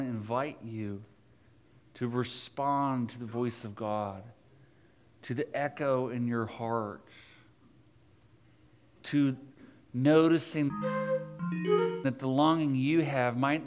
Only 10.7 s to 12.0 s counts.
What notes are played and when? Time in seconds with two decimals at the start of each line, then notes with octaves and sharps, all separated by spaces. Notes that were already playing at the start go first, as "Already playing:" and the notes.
Already playing: D#3 G#3 D#4
10.83 C5
11.39 F3
11.52 D#4
11.65 F#4 G#4
11.77 A#4